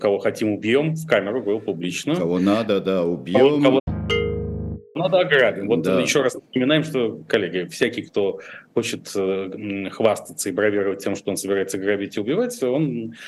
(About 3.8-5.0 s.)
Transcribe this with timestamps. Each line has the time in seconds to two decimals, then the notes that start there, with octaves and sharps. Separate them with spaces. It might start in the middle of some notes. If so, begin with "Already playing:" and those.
3.87 D#2 G#2 F3
4.10 G#4 A#4 C7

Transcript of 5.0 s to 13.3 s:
надо ограбим. Вот да. еще раз напоминаем, что, коллеги, всякий, кто хочет э, хвастаться и бравировать тем, что он собирается грабить и убивать, он